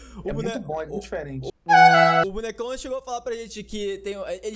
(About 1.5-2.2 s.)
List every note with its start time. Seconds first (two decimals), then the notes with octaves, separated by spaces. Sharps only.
1.68 E3 G#5
1.73 F#5
1.90 F#5
1.94 E5